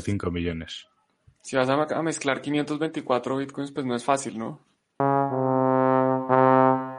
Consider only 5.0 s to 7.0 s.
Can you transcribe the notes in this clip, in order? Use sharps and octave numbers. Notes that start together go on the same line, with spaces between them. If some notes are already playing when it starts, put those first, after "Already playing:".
Already playing: C#3
C3
C3